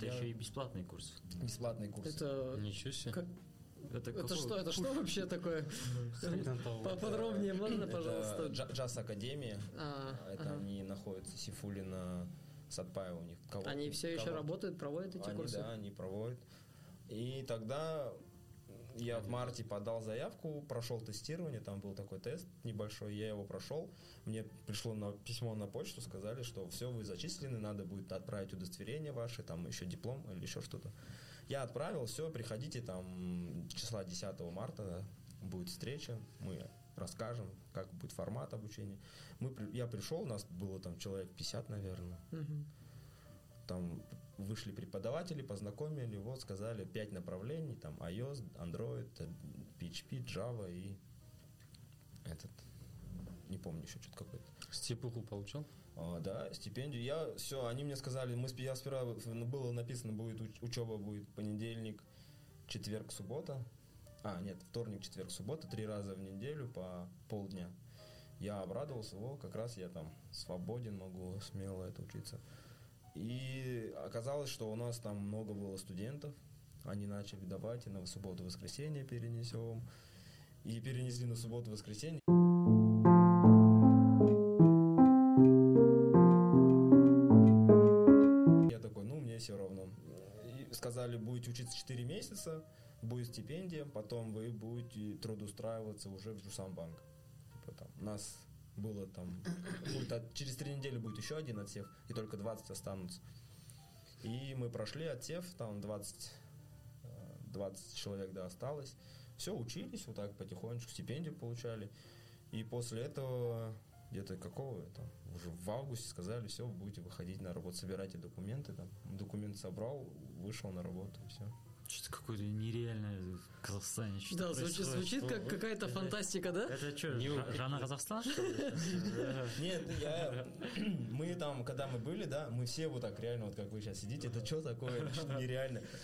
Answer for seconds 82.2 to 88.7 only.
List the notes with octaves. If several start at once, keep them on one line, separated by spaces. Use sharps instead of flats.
F3
A2
F3
A2
C4
G#3
E3
C4
C3
A#3
F3
C3
C#4
A2
G#3
C#4
E3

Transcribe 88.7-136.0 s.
Я такой, ну, мне все равно. И сказали, будете учиться 4 месяца, будет стипендия, потом вы будете трудоустраиваться уже в Джусамбанк. Там, нас было там... будет от- через три недели будет еще один отсев, и только 20 останутся. И мы прошли отсев, там 20, э, 20 человек, да, осталось. Все, учились вот так потихонечку, стипендию получали. И после этого, где-то какого это, уже в августе сказали, все, будете выходить на работу, собирайте документы. Там. Документы собрал, вышел на работу, все. Что-то какое-то нереальное в Казахстане. что Да, звучит, звучит как какая-то фантастика, да? Это что, Не Жа- опыт. Жана Казахстан, что ли? Нет, я, мы там, когда мы были, да, мы все вот так реально, вот как вы сейчас сидите, это что такое, это что нереально.